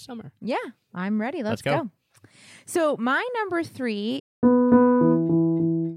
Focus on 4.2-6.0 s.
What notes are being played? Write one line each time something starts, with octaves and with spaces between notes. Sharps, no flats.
B3
B3
E3
E3
E3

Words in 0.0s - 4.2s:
summer. Yeah, I'm ready. Let's, Let's go. go. So my number three